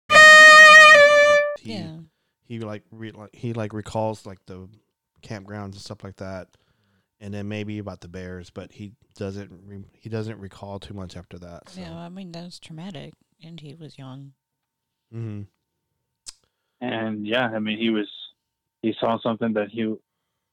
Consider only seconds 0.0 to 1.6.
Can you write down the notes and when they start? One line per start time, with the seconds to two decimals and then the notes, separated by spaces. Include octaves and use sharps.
0.12 D#5
0.94 D5